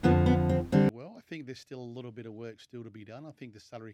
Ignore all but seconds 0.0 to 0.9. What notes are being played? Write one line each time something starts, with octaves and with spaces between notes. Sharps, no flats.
F2 D3 F3 B3
B3
C4
D3 G3 C4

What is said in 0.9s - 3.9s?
well. I think there's still a little bit of work still to be done. I think the salary